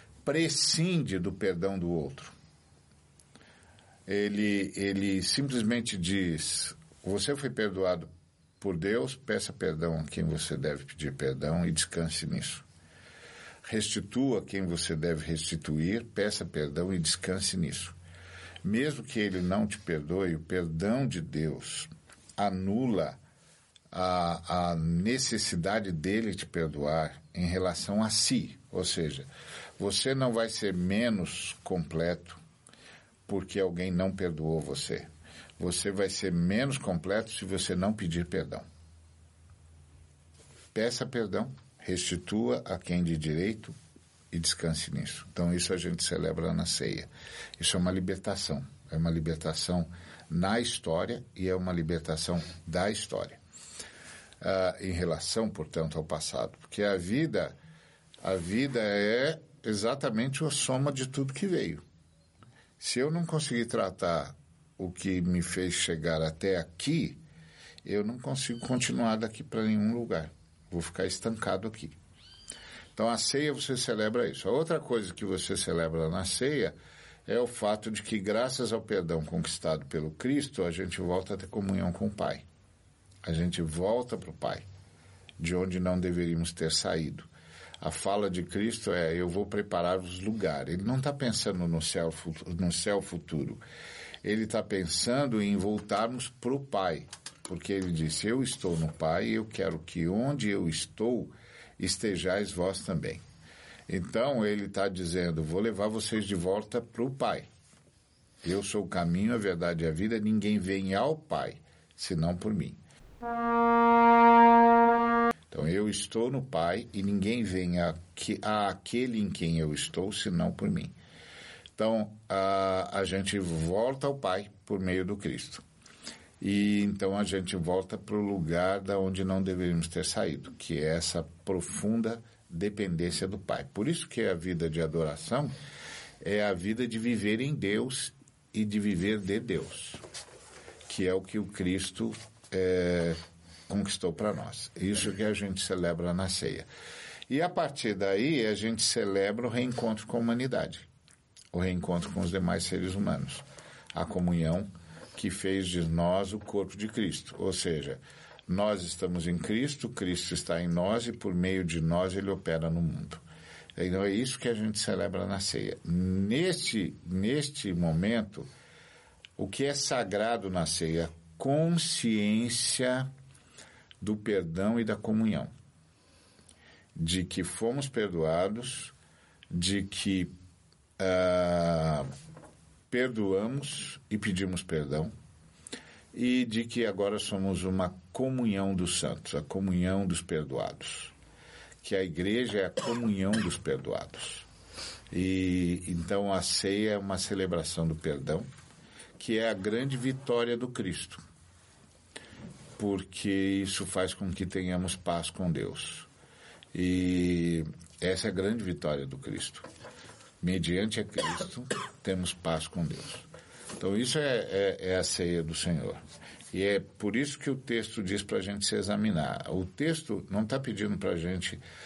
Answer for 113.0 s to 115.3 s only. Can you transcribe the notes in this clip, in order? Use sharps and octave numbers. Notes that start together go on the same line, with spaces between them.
A#3
A#3